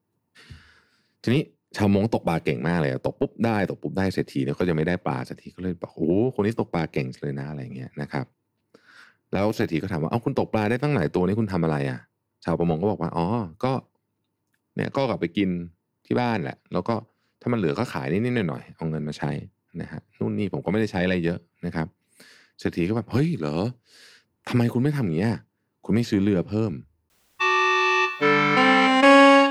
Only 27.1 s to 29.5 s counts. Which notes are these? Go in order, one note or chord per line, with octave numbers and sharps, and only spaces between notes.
F#4 A5 D6
D3 G3 A4
C4
C#4 C#5 A#5